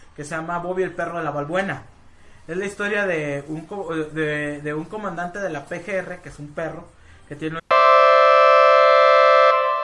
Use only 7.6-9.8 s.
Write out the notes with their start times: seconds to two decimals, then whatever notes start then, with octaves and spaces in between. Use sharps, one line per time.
7.71 C5 D5 E5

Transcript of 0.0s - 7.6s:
que se llama Bobby el perro de la Balbuena. Es la historia de un, co- de, de un comandante de la PGR, que es un perro, que tiene